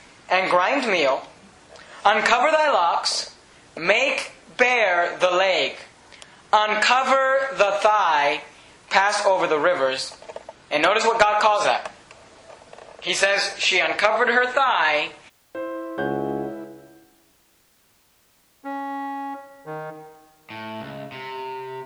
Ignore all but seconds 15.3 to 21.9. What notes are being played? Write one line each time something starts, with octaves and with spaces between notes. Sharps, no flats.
E4 C5
C#2 G#4 C#5 F#5 G#5 G6
C#4
D#3
A2
C#2
C3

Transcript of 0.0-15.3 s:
and grind meal, uncover thy locks, make bare the leg uncover the thigh, pass over the rivers. And notice what God calls that. He says, She uncovered her thigh,